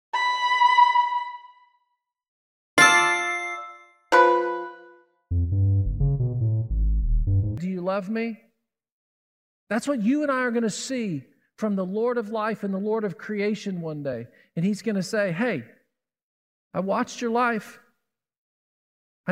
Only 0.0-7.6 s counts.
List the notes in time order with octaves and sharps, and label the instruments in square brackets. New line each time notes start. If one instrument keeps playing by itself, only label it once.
[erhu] B5
[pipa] F4 [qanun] D5 A5 [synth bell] E6 C7
[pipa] F3 B4
[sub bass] F2
G2
F#1
C#3
B2
A2
G#1
D#1
G2
G#2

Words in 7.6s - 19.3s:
Do you love me? That's what you and I are going to see from the Lord of life and the Lord of creation one day. And he's going to say, Hey, I watched your life. I